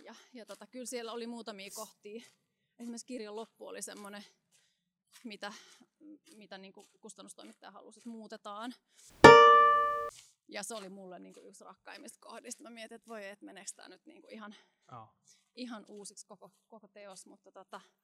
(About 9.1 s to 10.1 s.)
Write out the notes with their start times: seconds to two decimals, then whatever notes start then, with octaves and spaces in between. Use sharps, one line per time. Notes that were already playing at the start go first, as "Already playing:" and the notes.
9.24 A#4 D5